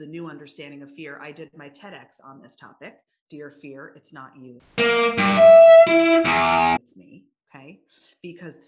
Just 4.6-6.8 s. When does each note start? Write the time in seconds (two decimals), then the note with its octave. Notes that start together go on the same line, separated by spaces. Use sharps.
4.78 A#3
5.18 G2
5.37 E5
5.87 E4
6.25 E2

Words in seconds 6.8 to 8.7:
it's me Okay. Because